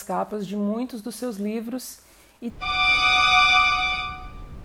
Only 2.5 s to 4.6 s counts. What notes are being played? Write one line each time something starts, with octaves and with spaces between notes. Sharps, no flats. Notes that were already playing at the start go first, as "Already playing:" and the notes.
F#5 D6 D#6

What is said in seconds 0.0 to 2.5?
capas de muitos dos seus livros e